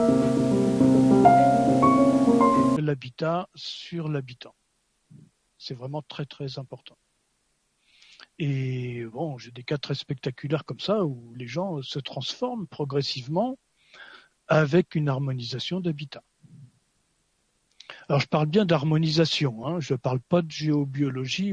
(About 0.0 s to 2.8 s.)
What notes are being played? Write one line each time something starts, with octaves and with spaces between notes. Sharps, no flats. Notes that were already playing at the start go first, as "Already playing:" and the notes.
Already playing: A#3 E5
C3
C3
C3
G3
G3
C3
C3
G3
C3 F5
C#4
A#3
C3
C3 C#6
C#4
C#4
A#3
C#4 C6
C3